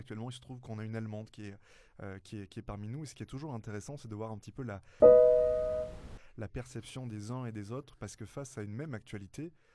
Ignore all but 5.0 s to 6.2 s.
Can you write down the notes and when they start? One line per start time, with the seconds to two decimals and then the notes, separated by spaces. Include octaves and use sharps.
5.02 B4 D#5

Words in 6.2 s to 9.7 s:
la perception des uns et des autres, parce que face à une même actualité,